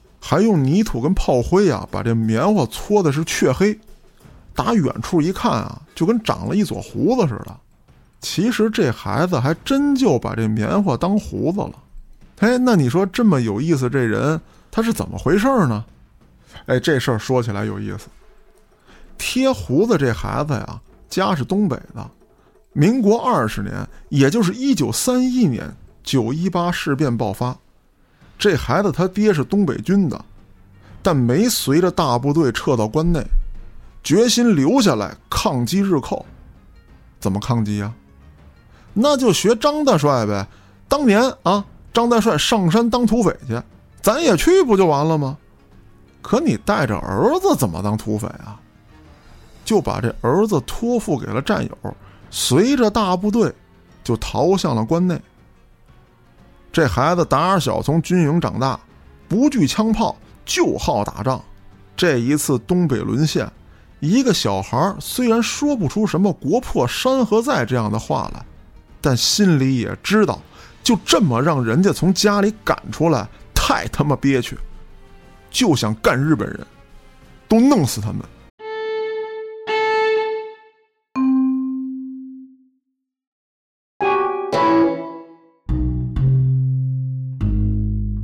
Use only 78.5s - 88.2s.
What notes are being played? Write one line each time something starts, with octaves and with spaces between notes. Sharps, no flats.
A4
A4
C4
F#4 G4 G#5
E3 C#4
B1
C3
G#1